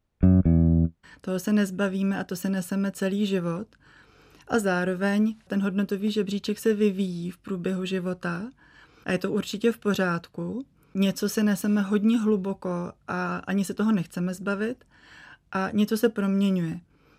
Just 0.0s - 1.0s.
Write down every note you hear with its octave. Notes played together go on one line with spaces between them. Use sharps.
F#2
E2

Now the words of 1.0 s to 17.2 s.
toho se nezbavíme a to se neseme celý život. A zároveň ten hodnotový žebříček se vyvíjí v průběhu života a je to určitě v pořádku. Něco se neseme hodně hluboko a ani se toho nechceme zbavit a něco se proměňuje.